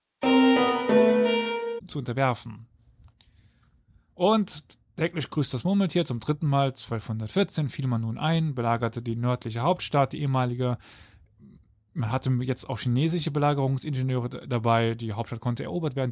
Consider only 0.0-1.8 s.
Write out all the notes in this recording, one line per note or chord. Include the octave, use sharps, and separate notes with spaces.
C4 A#4
B3
A3 B4
A#4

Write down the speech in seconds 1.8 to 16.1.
zu unterwerfen. Und Täglich grüßt das Murmeltier zum dritten Mal, 1214 fiel man nun ein, belagerte die nördliche Hauptstadt, die ehemalige. Man hatte jetzt auch chinesische Belagerungsingenieure dabei, die Hauptstadt konnte erobert werden,